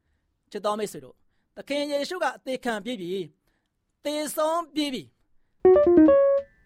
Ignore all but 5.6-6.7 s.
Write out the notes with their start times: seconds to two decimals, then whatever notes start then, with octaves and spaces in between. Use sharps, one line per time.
5.65 F#4
5.76 D5
5.87 F4
5.97 D#4
6.08 C#5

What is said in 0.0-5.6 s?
ချစ်တော်မိတ်ဆွေတို့သခင်ယေရှုကအသေးခံပြီးပြီ။သေဆုံးပြီးပြီ။